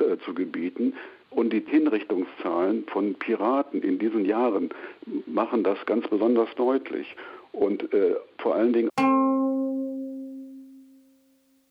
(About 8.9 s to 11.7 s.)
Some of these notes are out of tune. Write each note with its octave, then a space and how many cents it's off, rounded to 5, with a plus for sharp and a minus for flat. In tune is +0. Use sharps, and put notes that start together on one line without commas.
C4 +35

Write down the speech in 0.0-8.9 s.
äh, zu gebieten. Und die Hinrichtungszahlen von Piraten in diesen Jahren machen das ganz besonders deutlich. Und äh, vor allen Dingen